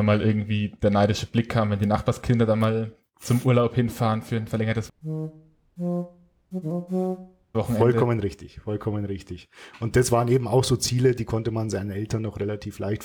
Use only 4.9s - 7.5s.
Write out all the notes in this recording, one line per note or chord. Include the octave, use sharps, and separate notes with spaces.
D#3
F3
F#3
D#3
F3
F#3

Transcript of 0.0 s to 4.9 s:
mal irgendwie der neidische Blick kam, wenn die Nachbarskinder da mal zum Urlaub hinfahren für ein verlängertes